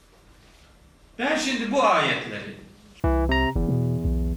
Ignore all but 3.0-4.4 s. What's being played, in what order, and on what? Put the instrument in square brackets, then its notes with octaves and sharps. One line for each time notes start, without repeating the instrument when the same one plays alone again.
[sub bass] C2 [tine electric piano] E3
[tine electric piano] C3 A#5
[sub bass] F#1 [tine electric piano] E2
[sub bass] B2
B1